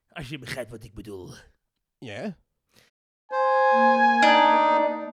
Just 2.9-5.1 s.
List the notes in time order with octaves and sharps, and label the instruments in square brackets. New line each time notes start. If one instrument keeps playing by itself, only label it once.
[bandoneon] C5 [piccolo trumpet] G#5
[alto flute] A#3
[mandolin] D4 [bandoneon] D#4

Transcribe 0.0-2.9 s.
Als je begrijpt wat ik bedoel. Ja?